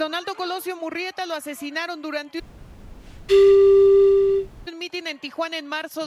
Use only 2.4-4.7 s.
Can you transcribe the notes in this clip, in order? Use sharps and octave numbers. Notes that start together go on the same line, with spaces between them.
G4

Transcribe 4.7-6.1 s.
un mitin en Tijuana en marzo